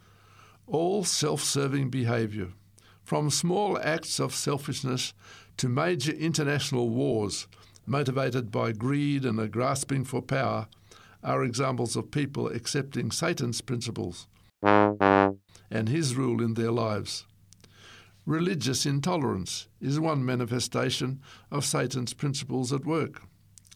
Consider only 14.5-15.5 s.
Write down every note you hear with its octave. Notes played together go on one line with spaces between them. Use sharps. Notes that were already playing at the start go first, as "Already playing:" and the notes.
G#2
G2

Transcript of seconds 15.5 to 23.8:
and his rule in their lives. Religious intolerance is one manifestation of Satan's principles at work.